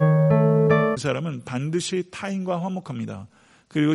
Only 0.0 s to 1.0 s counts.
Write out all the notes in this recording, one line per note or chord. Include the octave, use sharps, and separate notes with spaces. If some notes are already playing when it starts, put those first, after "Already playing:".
Already playing: D#3 C#5
A3
A3 D5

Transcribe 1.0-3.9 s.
사람은 반드시 타인과 화목합니다. 그리고